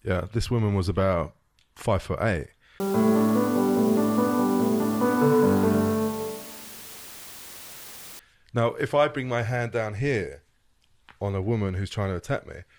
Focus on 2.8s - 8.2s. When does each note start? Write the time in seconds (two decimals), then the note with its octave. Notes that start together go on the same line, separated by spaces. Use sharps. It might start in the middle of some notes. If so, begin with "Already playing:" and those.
Already playing: G3
2.94 A2
3.15 D4
3.35 B3
3.55 G3
3.76 A2
3.97 D4
4.18 B3
4.39 G3
4.60 A2
4.80 D4
5.01 B3
5.21 D3
5.43 G2
5.63 A3